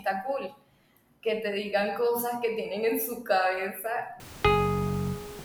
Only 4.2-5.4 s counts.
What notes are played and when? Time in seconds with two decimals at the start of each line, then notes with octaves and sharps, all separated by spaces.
4.45 F#1 G#4